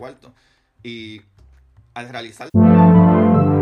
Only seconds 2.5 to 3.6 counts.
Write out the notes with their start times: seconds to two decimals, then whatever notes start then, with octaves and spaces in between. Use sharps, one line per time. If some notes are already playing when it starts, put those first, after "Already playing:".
2.54 G2 F3 A3
2.74 A5
2.94 G2 F3 A3 B5
3.14 C6
3.34 G2 D3 G3 E6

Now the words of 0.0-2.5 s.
cuarto. Y al realizar